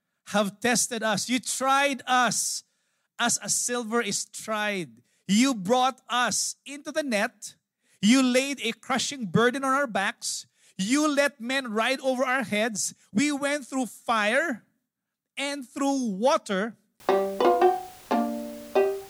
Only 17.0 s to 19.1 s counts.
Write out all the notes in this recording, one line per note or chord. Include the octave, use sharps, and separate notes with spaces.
G3
F4 B4
F#4 G5
A#3 D4
G4 D#5